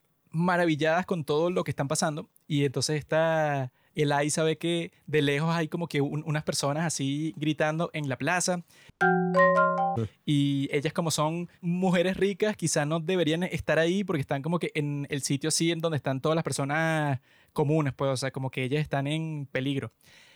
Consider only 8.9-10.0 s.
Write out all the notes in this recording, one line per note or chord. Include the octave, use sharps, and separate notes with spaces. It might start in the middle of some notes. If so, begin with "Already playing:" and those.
F3 F#4 F#5 G5 F6 G6
C#5 C6 A#6
D#5 C6 F6
G5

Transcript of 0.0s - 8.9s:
maravilladas con todo lo que están pasando. Y entonces está ahí sabe que de lejos hay como que unas personas así gritando en la plaza.